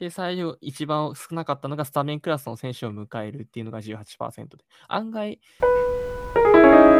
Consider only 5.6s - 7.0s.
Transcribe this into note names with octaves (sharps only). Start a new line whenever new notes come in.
B4
A#4
G#4
E4
C#4
D#4